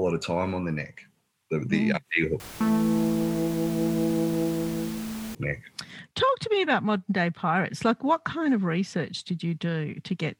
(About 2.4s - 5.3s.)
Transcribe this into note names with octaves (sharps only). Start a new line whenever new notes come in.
E3 A3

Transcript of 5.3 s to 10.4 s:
neck. Talk to me about modern day pirates. Like, what kind of research did you do to get